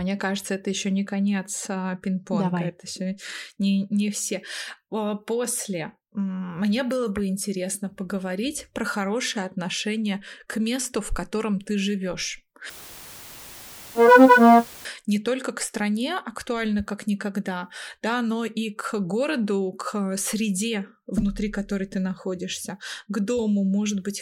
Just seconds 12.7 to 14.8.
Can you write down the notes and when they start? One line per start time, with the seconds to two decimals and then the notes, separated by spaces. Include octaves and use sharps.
13.98 A#3
14.08 B4
14.18 C4
14.28 B4
14.39 A#3